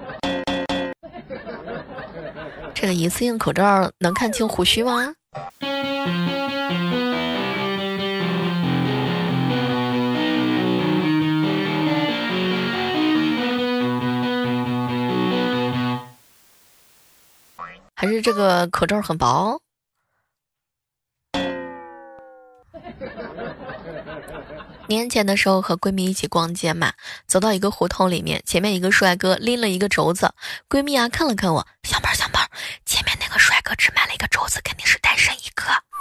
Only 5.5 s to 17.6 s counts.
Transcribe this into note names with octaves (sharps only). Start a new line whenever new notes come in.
C#4
C#4
F3
C#4
C#4
F3
B3
E4
G3
G3
G3
G3
F3
F3
C3
G#3
F3
C3
B3
B2
B3
D#4
B2
F#3
D#3
D#3
D#3
G3
D#3
D4
A#3
F#3
A#3
F#4
D#4
A#3
B3
B3
B2
B2
B3
B2
B2
B2
F#3
B3
B2
B2